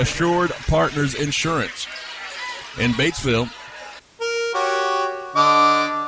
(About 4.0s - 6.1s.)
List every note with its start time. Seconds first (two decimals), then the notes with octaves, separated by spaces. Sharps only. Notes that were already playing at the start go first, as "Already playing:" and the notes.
4.21 A#4
4.54 F#4 G4 C#5
5.36 D3 D#5 D6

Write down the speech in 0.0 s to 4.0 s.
Assured Partners Insurance in Batesville.